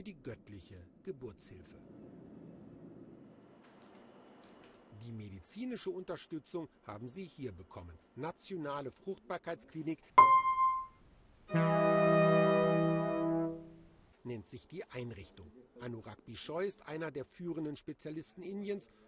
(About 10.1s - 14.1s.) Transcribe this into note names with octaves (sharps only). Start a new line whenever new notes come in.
C6
E3 G3 D#5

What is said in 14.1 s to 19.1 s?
nennt sich die Einrichtung. Anurag Bishoy ist einer der führenden Spezialisten Indiens